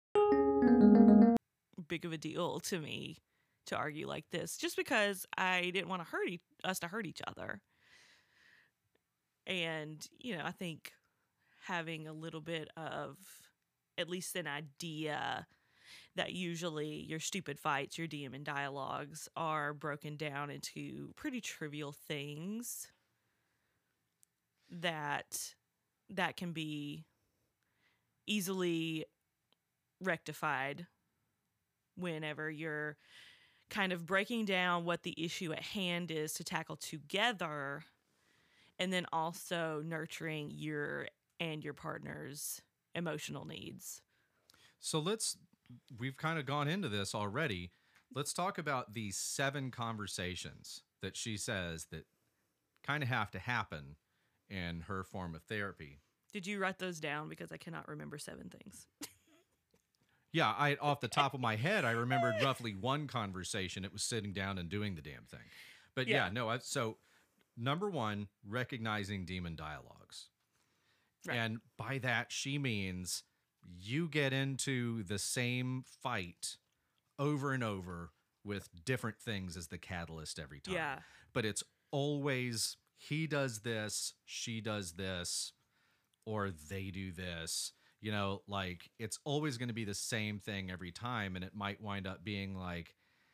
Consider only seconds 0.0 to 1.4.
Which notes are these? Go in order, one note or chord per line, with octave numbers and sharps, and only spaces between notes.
G#4
C#4
B3
A#3
G#3
A#3
G#3
A#3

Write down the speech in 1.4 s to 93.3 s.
big of a deal to me to argue like this, just because I didn't want to hurt e- us to hurt each other. And you know, I think having a little bit of at least an idea that usually your stupid fights, your demon dialogues are broken down into pretty trivial things that that can be easily rectified whenever you're kind of breaking down what the issue at hand is to tackle together and then also nurturing your and your partner's emotional needs. so let's, we've kind of gone into this already. Let's talk about the seven conversations that she says that kind of have to happen in her form of therapy. Did you write those down because I cannot remember seven things? Yeah, I off the top of my head, I remembered roughly one conversation. It was sitting down and doing the damn thing. But yeah, Yeah. no. I, so number one, recognizing demon dialogues, Right. and by that she means you get into the same fight over and over with different things as the catalyst every time. Yeah. but it's always he does this, she does this, or they do this. You know, like it's always going to be the same thing every time. And it might wind up being like,